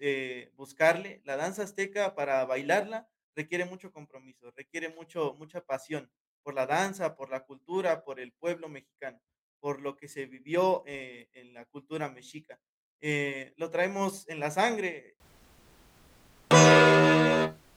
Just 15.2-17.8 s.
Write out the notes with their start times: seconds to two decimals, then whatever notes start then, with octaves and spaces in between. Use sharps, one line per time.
16.51 D#2 B4